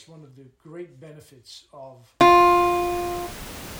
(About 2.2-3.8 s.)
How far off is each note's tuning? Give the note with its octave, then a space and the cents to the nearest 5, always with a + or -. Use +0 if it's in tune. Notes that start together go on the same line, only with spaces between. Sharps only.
F4 +10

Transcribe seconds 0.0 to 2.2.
one of the great benefits of,